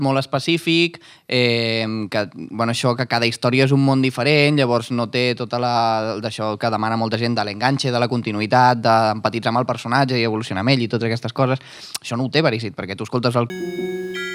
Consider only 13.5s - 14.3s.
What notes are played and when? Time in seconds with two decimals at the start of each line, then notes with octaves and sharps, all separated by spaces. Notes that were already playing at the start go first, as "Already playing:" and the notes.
Already playing: F#3 G#6 C#7 F#7
13.60 F3
13.78 F#3
14.14 F6 G#6 B6 D7 G7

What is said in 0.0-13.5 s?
molt específic, eh, que, bueno, això, que cada història és un món diferent, llavors no té tota la... d'això que demana molta gent de l'enganxe, de la continuïtat, d'empatitzar amb el personatge i evolucionar amb ell i totes aquestes coses. Això no ho té verícid, perquè tu escoltes el